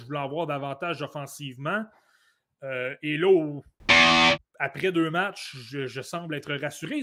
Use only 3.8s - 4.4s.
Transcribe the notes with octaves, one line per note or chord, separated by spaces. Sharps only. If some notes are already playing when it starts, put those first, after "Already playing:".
E2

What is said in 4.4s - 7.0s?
après deux matchs, je, semble être rassuré.